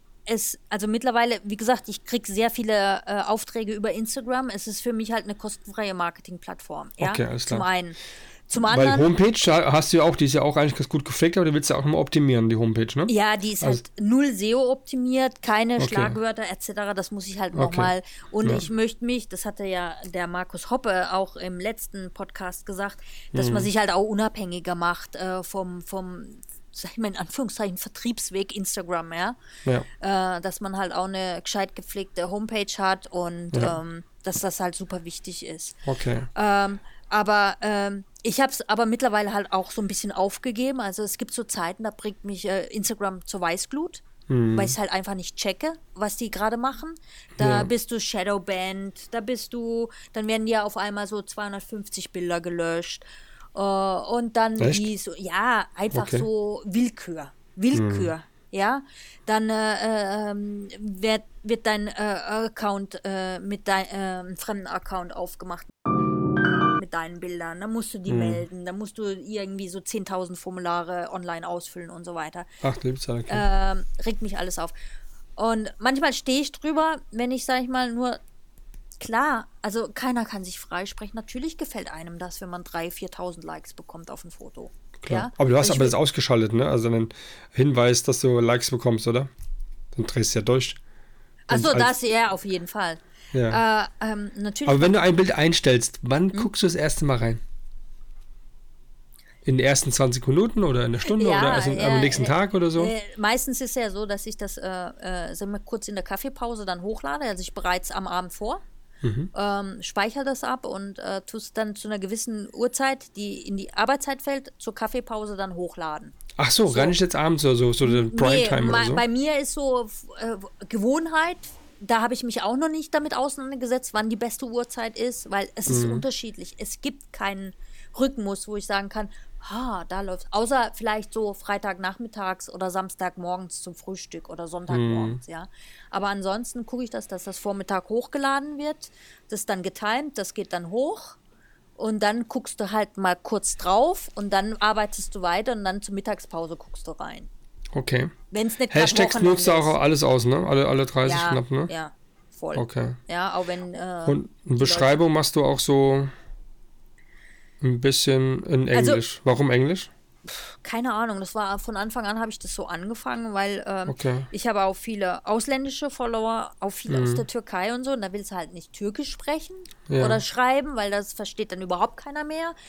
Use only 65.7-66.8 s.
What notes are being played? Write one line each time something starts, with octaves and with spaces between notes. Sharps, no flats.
D2 C3 D#3 F#3 D6
D2 C3 D#3 F#3
G6
F#6
D#6
D#3 D6